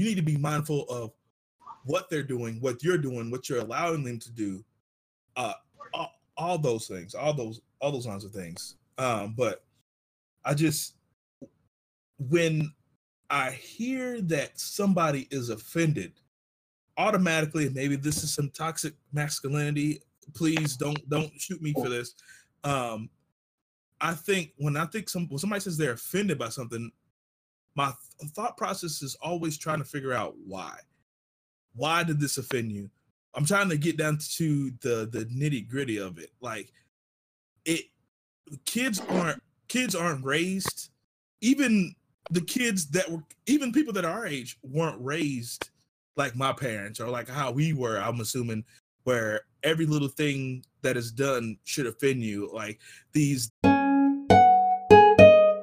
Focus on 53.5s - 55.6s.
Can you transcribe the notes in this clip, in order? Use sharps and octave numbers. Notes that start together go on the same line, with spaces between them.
C#4
F#5
G#4
D#5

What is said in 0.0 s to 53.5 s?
need to be mindful of what they're doing, what you're doing, what you're allowing them to do, uh, all, all those things, all those all those kinds of things. Um, but I just when I hear that somebody is offended, automatically, maybe this is some toxic masculinity. Please don't don't shoot me for this. Um, I think when I think some when somebody says they're offended by something, my th- thought process is always trying to figure out why. Why did this offend you? I'm trying to get down to the the nitty gritty of it. Like it, kids aren't kids aren't raised. Even the kids that were even people that are our age weren't raised like my parents or like how we were. I'm assuming where every little thing that is done should offend you. Like these